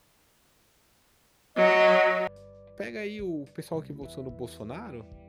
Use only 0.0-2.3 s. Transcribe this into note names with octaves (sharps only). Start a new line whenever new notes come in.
F#3 D#5